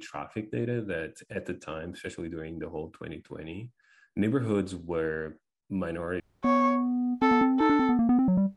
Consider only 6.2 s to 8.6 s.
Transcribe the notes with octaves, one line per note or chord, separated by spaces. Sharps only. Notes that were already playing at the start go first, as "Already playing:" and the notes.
B3 C#5
C4 A4
B3
C4
D#4 A4
D4
C4
B3
A#3
B3
C4
F#3
G3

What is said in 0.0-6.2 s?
traffic data that at the time, especially during the whole 2020, neighborhoods where minority